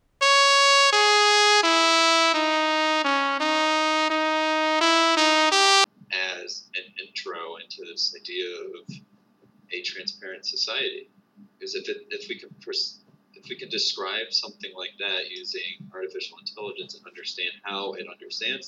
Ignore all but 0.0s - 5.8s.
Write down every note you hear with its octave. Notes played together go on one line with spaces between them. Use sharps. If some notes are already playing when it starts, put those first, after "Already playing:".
C#5
G#4
E4
D#4
C#4
D#4
D#4
E4
D#4
G4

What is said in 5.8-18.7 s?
as an intro into this idea of a transparent society. Because if it, if we can pers- if we can describe something like that using artificial intelligence and understand how it understands